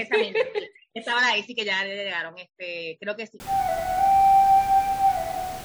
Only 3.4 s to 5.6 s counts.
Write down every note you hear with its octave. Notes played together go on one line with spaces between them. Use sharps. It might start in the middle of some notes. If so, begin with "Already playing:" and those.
G5
F#5
E5
F#5
G5
G5
F#5
E5
F#5